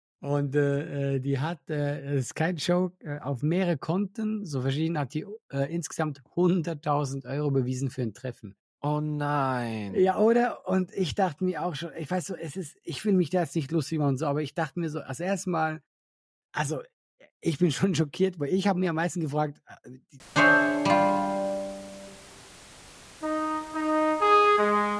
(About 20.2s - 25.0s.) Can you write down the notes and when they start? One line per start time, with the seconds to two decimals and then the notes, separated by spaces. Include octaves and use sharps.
20.36 D4 G#4 C5 C#5 E5
20.85 G3 F4
23.21 D#4
23.73 D#4
24.21 G#4
24.58 G#3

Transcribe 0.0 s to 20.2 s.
Und äh, äh, die hat, äh, ist kein Joke, äh, auf mehrere Konten, so verschieden, hat die äh, insgesamt 100.000 Euro bewiesen für ein Treffen. Oh nein. Ja, oder? Und ich dachte mir auch schon, ich weiß so, es ist, ich will mich da jetzt nicht lustig machen und so, aber ich dachte mir so, als erstes Mal, also ich bin schon schockiert, weil ich habe mir am meisten gefragt, äh,